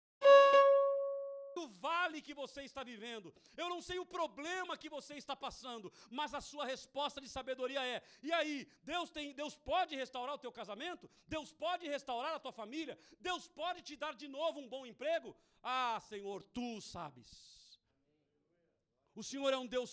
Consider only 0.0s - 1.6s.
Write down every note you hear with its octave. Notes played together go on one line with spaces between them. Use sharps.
C#5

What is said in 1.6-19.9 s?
o vale que você está vivendo, eu não sei o problema que você está passando, mas a sua resposta de sabedoria é: e aí, Deus tem, Deus pode restaurar o teu casamento? Deus pode restaurar a tua família? Deus pode te dar de novo um bom emprego? Ah, Senhor, tu sabes. O Senhor é um Deus